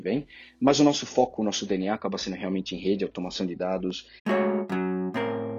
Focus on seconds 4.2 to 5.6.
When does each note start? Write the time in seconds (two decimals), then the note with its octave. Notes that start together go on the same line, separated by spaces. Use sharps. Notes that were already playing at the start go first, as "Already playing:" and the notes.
4.26 G#3 A3 F#4 C#5
4.69 F#2 F#3
5.14 A2 C4 A#4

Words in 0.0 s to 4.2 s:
vem. Mas o nosso foco, o nosso DNA acaba sendo realmente em rede, automação de dados